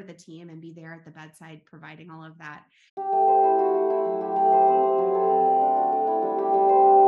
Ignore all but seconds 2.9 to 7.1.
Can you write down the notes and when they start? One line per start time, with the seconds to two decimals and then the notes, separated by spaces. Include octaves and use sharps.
2.97 G4
3.13 A3
3.28 C5
3.44 E4
3.59 F#4
3.74 A3
3.90 E4
4.05 F#3
4.21 G4
4.36 A3
4.52 C5
4.68 C4
4.83 C4
4.98 F#3
5.15 A4
5.30 C4
5.46 D5
5.61 D4
5.77 F#4
5.92 A3
6.07 E4
6.23 G3
6.38 G4
6.54 G3
6.69 C5
6.84 D4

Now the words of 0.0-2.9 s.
of the team and be there at the bedside providing all of that